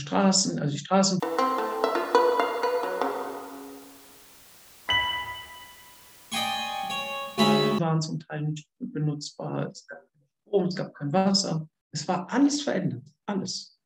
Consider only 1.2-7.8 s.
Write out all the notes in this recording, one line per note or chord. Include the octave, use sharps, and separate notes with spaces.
E3
C4
A3
E5
F4
B4
F5
B4
F#3
C#3
B5 B6 F#7
D5 D#5 G5 G#5 C6 C#6
C#5
D2 G#3 C#4 D#4 E5 B5